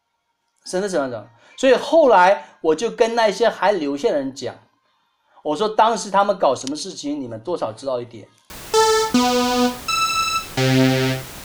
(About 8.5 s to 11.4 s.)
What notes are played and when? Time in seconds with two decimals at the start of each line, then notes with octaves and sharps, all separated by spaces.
8.74 A4
9.14 B3
9.88 E6
10.57 C3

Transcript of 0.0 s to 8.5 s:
神的审判者。所以后来我就跟那些还留下的人讲，我说当时他们搞什么事情，你们多少知道一点，